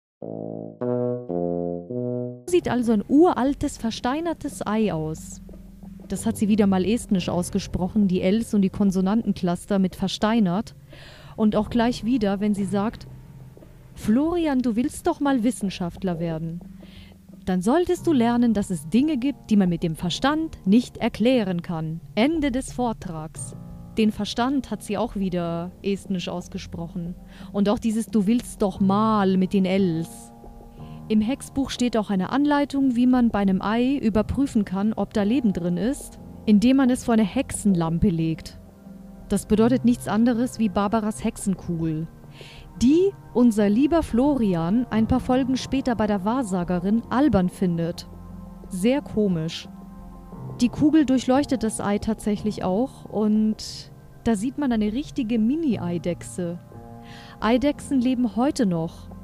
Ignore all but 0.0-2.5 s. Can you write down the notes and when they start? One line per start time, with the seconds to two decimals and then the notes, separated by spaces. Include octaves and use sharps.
0.22 A1
0.81 B2
1.29 F2
1.90 B2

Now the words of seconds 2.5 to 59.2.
sieht also ein uraltes, versteinertes Ei aus. Das hat sie wieder mal estnisch ausgesprochen, die Ls und die Konsonantencluster mit versteinert. Und auch gleich wieder, wenn sie sagt, Florian, du willst doch mal Wissenschaftler werden. Dann solltest du lernen, dass es Dinge gibt, die man mit dem Verstand nicht erklären kann. Ende des Vortrags. Den Verstand hat sie auch wieder estnisch ausgesprochen. Und auch dieses Du willst doch mal mit den Ls. Im Hexbuch steht auch eine Anleitung, wie man bei einem Ei überprüfen kann, ob da Leben drin ist, indem man es vor eine Hexenlampe legt. Das bedeutet nichts anderes wie Barbaras Hexenkugel, die unser lieber Florian ein paar Folgen später bei der Wahrsagerin albern findet. Sehr komisch. Die Kugel durchleuchtet das Ei tatsächlich auch und da sieht man eine richtige Mini-Eidechse. Eidechsen leben heute noch